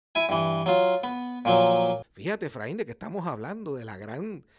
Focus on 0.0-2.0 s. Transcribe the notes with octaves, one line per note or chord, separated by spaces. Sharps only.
E4 G#5
G2 E3
F#3 F4
B3
A#2 F3 F#3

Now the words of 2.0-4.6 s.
fíjate, Efraín, de que estamos hablando de la gran,